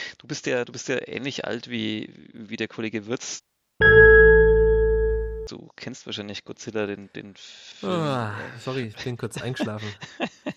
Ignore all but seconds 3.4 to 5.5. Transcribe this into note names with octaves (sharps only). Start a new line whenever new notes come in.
A1 A4 G#6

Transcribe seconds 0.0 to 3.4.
Du bist ja, du bist ja ähnlich alt wie, wie der Kollege Wirz.